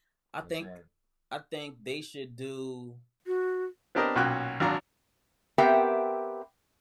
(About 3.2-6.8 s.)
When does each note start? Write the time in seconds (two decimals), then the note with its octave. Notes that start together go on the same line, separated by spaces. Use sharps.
3.27 F#4
3.95 B3 C4 D4 G4 A#4 D#5
4.16 B1 A#2 C#4 F#4 G5 F#6
4.60 G#1 F#3 D4 F5 A#5
5.58 B3 C4 G4 A#4 E5 G5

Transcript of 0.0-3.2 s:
what I'm think saying? I think they should do